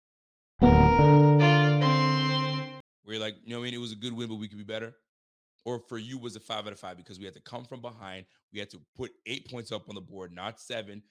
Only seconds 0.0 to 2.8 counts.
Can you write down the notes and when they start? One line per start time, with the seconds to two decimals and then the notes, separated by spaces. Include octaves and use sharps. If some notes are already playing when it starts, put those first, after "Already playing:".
0.62 D1 D#2 B3 A#4
0.99 D3
1.39 F4 D5
1.81 C4 C6